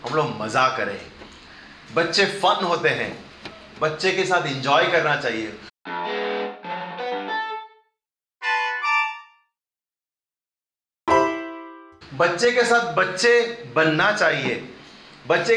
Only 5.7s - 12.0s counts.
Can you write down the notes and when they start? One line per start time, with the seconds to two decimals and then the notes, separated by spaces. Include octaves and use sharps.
5.87 F2
6.05 G#3 B3
6.64 F3 F#3
6.99 B4 F#5
7.12 G2
7.28 A4
8.42 F#4 B4 A5 C6
8.82 A5 A#5 D6
11.08 E4 G4 C5 E5 B5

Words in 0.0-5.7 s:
हम लोग मज़ा करें। बच्चे फन होते हैं। बच्चे के साथ इंजॉय करना चाहिए।